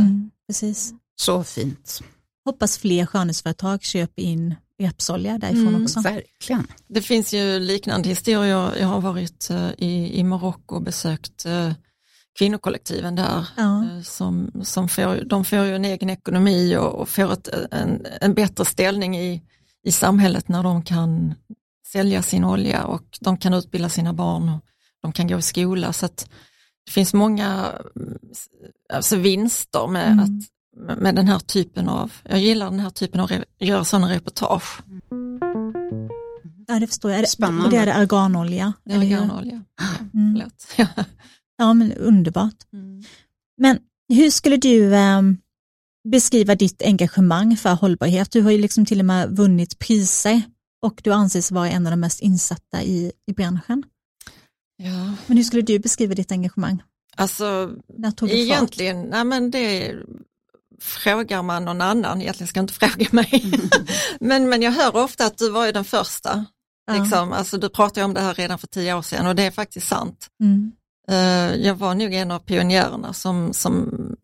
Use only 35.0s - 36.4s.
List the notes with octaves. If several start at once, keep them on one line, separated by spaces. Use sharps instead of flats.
B3
F4
A3
F4
A2
A#4